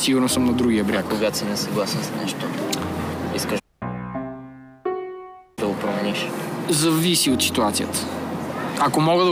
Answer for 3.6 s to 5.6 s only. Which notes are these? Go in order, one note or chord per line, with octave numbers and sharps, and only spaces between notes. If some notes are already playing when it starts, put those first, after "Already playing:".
B1
C3
F#4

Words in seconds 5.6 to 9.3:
да го промениш. Зависи от ситуацията. Ако, мога да